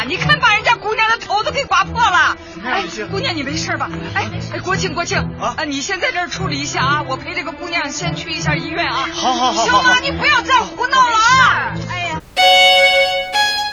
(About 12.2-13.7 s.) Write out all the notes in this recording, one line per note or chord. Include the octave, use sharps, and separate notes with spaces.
C#5 F#5
G#5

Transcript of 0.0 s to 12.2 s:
你看把人家姑娘的头都给刮破了。哎，姑娘你没事吧？哎哎，国庆国庆啊，你先在这儿处理一下啊，我陪这个姑娘先去一下医院啊。好好好。小马，你不要再胡闹了啊！